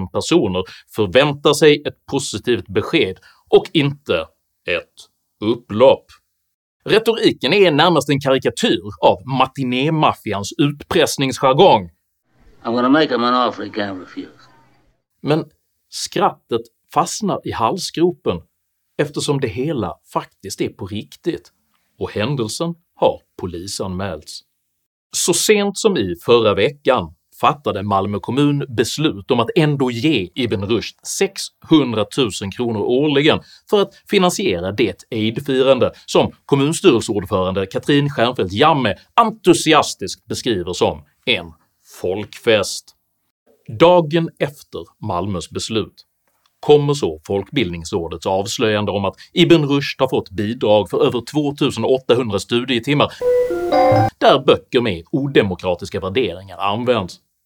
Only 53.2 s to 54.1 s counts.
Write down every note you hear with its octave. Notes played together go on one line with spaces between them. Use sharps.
B4
F4
D4 C5 D5 F#5 G5
A2 G5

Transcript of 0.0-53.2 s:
personer förväntar sig ett positivt besked och inte ett upplopp. Retoriken är närmast en karikatyr av matinémaffians utpressningsjargong. Men skrattet fastnar i halsgropen eftersom det hela faktiskt är på riktigt och händelsen har polisanmälts. Så sent som i förra veckan fattade Malmö kommun beslut om att ändå ge Ibn Rushd 600 000 kronor årligen för att finansiera det Eid-firande som kommunstyrelseordförande Katrin Stjernfeldt Jammeh entusiastiskt beskriver som en folkfest. Dagen efter Malmös beslut kommer så Folkbildningsrådets avslöjande om att Ibn Rushd har fått bidrag för över 2800 studietimmar